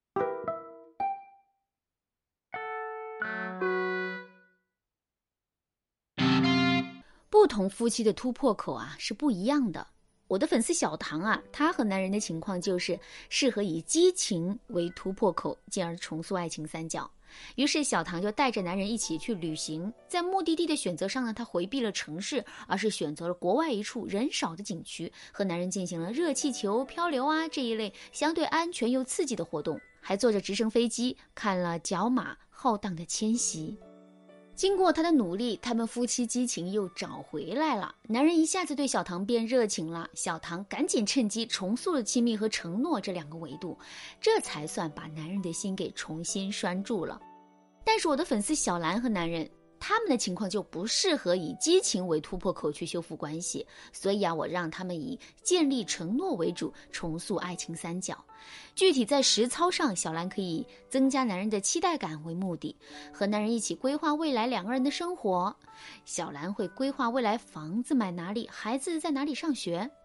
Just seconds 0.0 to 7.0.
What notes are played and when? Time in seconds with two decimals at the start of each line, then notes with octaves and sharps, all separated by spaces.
0.16 E4 G4 A#4 B4
0.48 E5
1.00 G5
2.54 A4 F#5
3.22 F#3 A3 F#6
3.61 F#4 B4
6.18 F#2 C3 D#3 A4
6.44 F5 C6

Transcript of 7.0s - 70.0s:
不同夫妻的突破口啊是不一样的。我的粉丝小唐啊，他和男人的情况就是适合以激情为突破口，进而重塑爱情三角。于是小唐就带着男人一起去旅行，在目的地的选择上呢，他回避了城市，而是选择了国外一处人少的景区，和男人进行了热气球漂流啊这一类相对安全又刺激的活动。还坐着直升飞机看了角马浩荡的迁徙。经过他的努力，他们夫妻激情又找回来了。男人一下子对小唐变热情了，小唐赶紧趁机重塑了亲密和承诺这两个维度，这才算把男人的心给重新拴住了。但是我的粉丝小兰和男人。他们的情况就不适合以激情为突破口去修复关系，所以啊，我让他们以建立承诺为主，重塑爱情三角。具体在实操上，小兰可以增加男人的期待感为目的，和男人一起规划未来两个人的生活。小兰会规划未来房子买哪里，孩子在哪里上学。